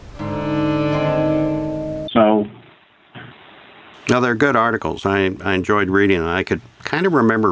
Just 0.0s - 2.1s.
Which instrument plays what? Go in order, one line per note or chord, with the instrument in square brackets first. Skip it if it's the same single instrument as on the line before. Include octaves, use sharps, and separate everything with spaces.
[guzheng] G#2 [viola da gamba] D3
[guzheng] D#3 G#3 C4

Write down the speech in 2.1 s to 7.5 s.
So. No, they're good articles. I, I enjoyed reading them. I could kind of remember